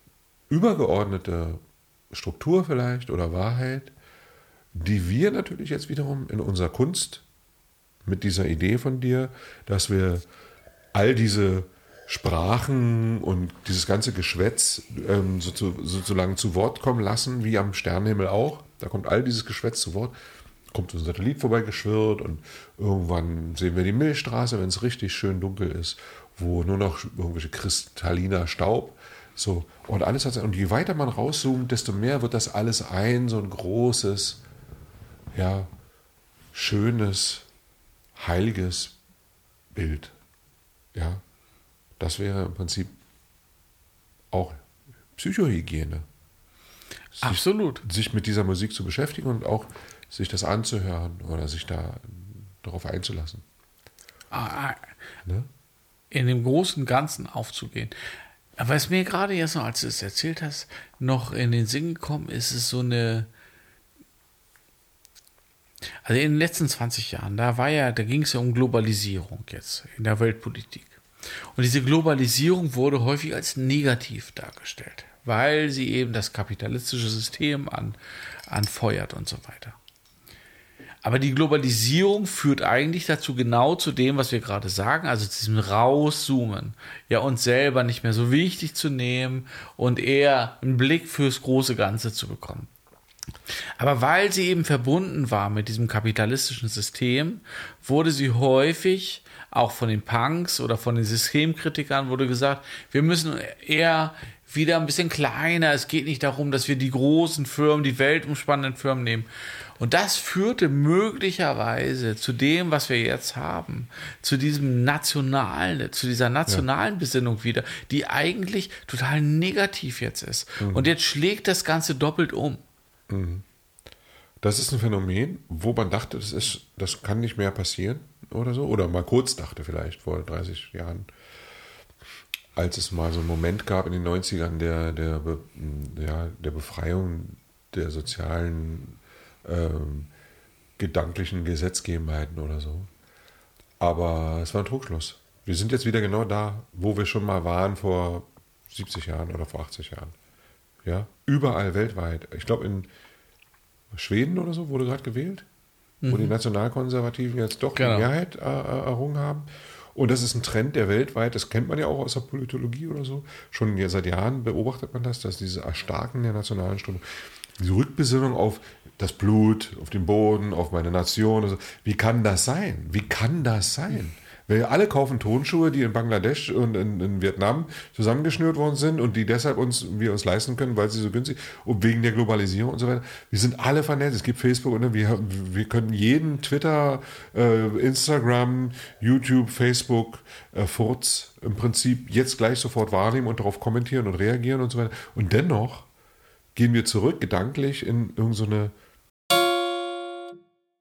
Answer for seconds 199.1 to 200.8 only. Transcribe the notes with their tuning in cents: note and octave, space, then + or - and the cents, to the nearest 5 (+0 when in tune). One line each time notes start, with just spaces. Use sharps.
F4 +0 C#5 +10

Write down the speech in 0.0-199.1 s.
übergeordnete Struktur vielleicht oder Wahrheit, die wir natürlich jetzt wiederum in unserer Kunst mit dieser Idee von dir, dass wir all diese Sprachen und dieses ganze Geschwätz ähm, so zu, sozusagen zu Wort kommen lassen, wie am Sternenhimmel auch. Da kommt all dieses Geschwätz zu Wort. Kommt so ein Satellit vorbeigeschwirrt und irgendwann sehen wir die Milchstraße, wenn es richtig schön dunkel ist, wo nur noch irgendwelche kristalliner Staub. So, und alles hat und je weiter man rauszoomt, desto mehr wird das alles ein, so ein großes, ja, schönes, heiliges Bild. Ja, das wäre im Prinzip auch Psychohygiene. Sich, Absolut. sich mit dieser Musik zu beschäftigen und auch sich das anzuhören oder sich da darauf einzulassen. Ah, Ne? in dem großen Ganzen aufzugehen. Aber was mir gerade jetzt noch, als du es erzählt hast, noch in den Sinn gekommen ist, ist so eine. Also in den letzten 20 Jahren, da war ja, da ging es ja um Globalisierung jetzt in der Weltpolitik. Und diese Globalisierung wurde häufig als negativ dargestellt, weil sie eben das kapitalistische System an, anfeuert und so weiter. Aber die Globalisierung führt eigentlich dazu genau zu dem, was wir gerade sagen, also zu diesem Rauszoomen. Ja, uns selber nicht mehr so wichtig zu nehmen und eher einen Blick fürs große Ganze zu bekommen. Aber weil sie eben verbunden war mit diesem kapitalistischen System, wurde sie häufig auch von den Punks oder von den Systemkritikern wurde gesagt, wir müssen eher wieder ein bisschen kleiner. Es geht nicht darum, dass wir die großen Firmen, die weltumspannenden Firmen nehmen. Und das führte möglicherweise zu dem, was wir jetzt haben, zu diesem nationalen, zu dieser nationalen Besinnung wieder, die eigentlich total negativ jetzt ist. Und jetzt schlägt das Ganze doppelt um. Das ist ein Phänomen, wo man dachte, das, ist, das kann nicht mehr passieren oder so. Oder mal kurz dachte vielleicht vor 30 Jahren. als es mal so einen Moment gab in den 90ern der, der, ja, der Befreiung der sozialen ähm, gedanklichen Gesetzgebenheiten oder so. Aber es war ein Trugschluss. Wir sind jetzt wieder genau da, wo wir schon mal waren vor 70 Jahren oder vor 80 Jahren. Ja, überall weltweit. Ich glaube, in Schweden oder so wurde gerade gewählt, mhm. wo die Nationalkonservativen jetzt doch genau. die Mehrheit äh, äh, errungen haben. Und das ist ein Trend, der weltweit, das kennt man ja auch aus der Politologie oder so, schon seit Jahren beobachtet man das, dass diese Erstarken der nationalen Strömung, die Rückbesinnung auf das Blut, auf den Boden, auf meine Nation, also, wie kann das sein? Wie kann das sein? Wir alle kaufen Tonschuhe, die in Bangladesch und in, in, Vietnam zusammengeschnürt worden sind und die deshalb uns, wir uns leisten können, weil sie so günstig und wegen der Globalisierung und so weiter. Wir sind alle vernetzt. Es gibt Facebook und wir, wir können jeden Twitter, äh, Instagram, YouTube, Facebook, äh, Furz im Prinzip jetzt gleich sofort wahrnehmen und darauf kommentieren und reagieren und so weiter. Und dennoch gehen wir zurück gedanklich in irgendeine so